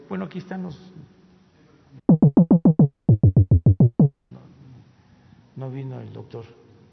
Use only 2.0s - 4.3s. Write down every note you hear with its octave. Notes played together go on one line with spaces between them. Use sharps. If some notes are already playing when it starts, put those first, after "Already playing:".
D#3
C#3
E3
E3
D#3
C#3
G#2
F#2
F#2
E2
F#2
A#2
C#3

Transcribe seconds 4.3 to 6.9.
no vino el doctor.